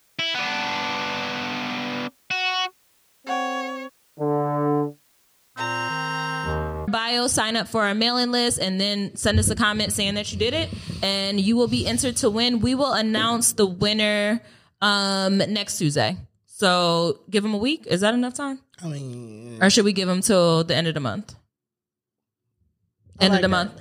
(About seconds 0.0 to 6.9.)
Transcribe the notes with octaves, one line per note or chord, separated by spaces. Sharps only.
E4
B3 D4
F#4
C4 A4 C#5 F#5 G5
D3
A#2 C4 A#5
D#3
D#2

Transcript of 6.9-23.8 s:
bio, sign up for our mailing list, and then send us a comment saying that you did it, and you will be entered to win. We will announce the winner um, next Tuesday. So give them a week. Is that enough time? I mean, Or should we give them till the end of the month? End like of the month.